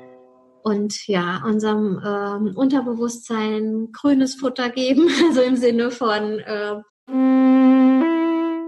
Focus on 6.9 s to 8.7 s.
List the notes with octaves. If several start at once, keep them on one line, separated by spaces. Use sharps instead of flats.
C4
E4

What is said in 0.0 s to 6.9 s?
Und ja, unserem ähm, Unterbewusstsein grünes Futter geben, also im Sinne von äh,